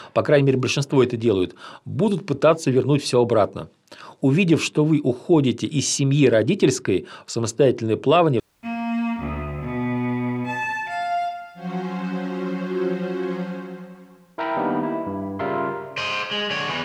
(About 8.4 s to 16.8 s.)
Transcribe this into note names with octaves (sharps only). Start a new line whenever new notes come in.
A#3
D2
B2
A5
F5
F3 F#3 C#4 F#4 C5
E4 A#4 E5 G5 A#5 B5
D#3 G3 A#3 B3 D4 D#4
E4
G2
C#3 G3 F4 A#4 E5 C6
C5 D#5
G#3
D3 C#5
E2 E3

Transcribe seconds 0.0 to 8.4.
по крайней мере, большинство это делают, будут пытаться вернуть все обратно. Увидев, что вы уходите из семьи родительской в самостоятельное плавание,